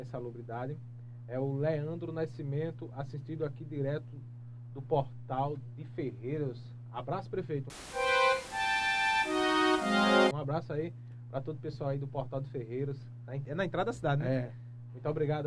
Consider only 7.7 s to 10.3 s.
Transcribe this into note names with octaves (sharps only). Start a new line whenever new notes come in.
B4 C5 G5
G5 A5
D#4 F#4 D#5
F#3 G#3 C4 D#5 F5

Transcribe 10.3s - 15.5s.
Um abraço aí para todo o pessoal aí do Portal de Ferreiros. É na entrada da cidade, né? É. Muito obrigado